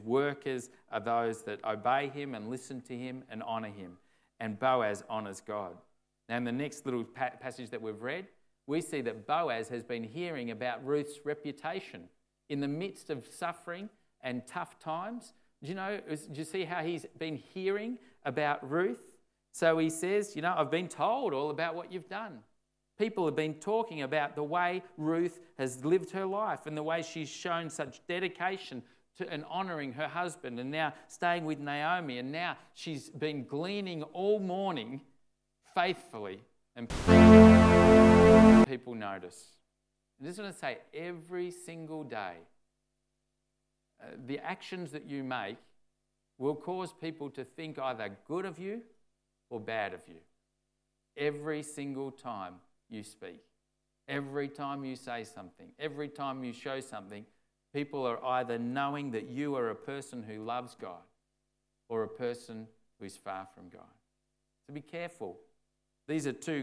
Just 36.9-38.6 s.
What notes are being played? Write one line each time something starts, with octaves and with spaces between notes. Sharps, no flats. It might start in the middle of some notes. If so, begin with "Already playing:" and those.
F2 A3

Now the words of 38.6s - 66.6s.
people notice. I just want to say every single day, uh, the actions that you make will cause people to think either good of you or bad of you. Every single time you speak, every time you say something, every time you show something, people are either knowing that you are a person who loves God or a person who's far from God. So be careful. These are two